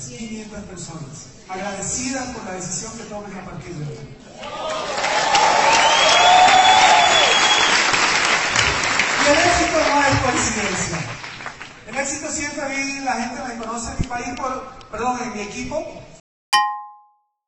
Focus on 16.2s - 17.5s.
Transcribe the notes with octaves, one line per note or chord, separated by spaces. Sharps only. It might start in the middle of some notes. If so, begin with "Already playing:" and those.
G#5 C6 A#6